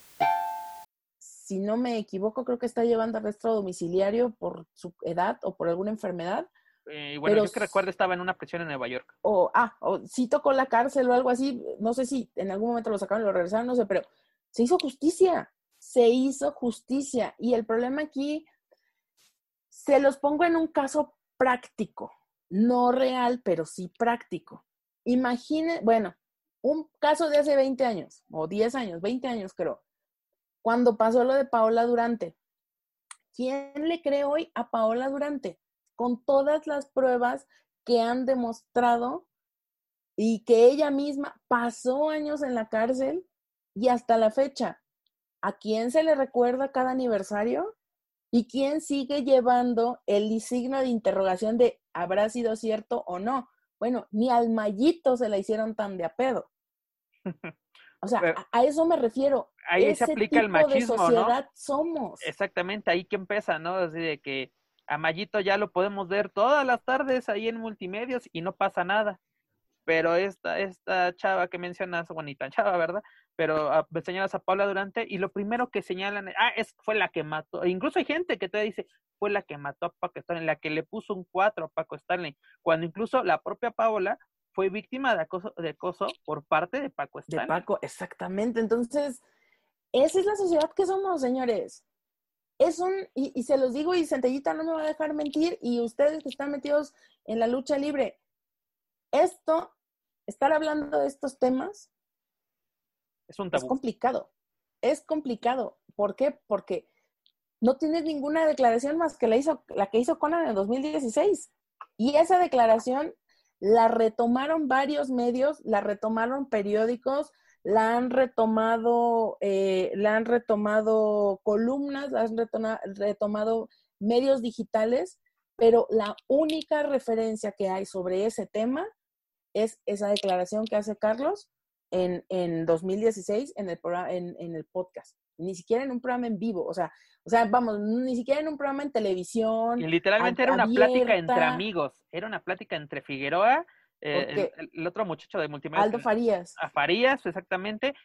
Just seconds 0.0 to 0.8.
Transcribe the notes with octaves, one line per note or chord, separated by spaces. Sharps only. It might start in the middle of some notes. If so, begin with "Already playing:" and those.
F5 G5 A5